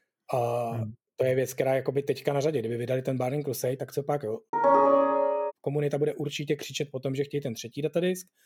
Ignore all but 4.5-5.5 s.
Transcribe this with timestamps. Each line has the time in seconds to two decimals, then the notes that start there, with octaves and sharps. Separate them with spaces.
4.53 A#4
4.64 C#4
4.74 G#4
4.85 D5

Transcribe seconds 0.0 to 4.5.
A hmm to je věc, která je jakoby teďka na řadě. Kdyby vydali ten Burning Crusade, tak co pak, jo?